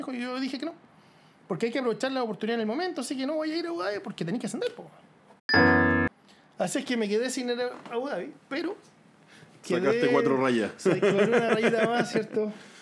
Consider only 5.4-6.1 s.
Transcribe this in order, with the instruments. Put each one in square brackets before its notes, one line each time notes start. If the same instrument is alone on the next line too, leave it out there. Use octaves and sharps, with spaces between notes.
[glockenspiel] A6
[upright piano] F#2 E3 B3 [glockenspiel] G#6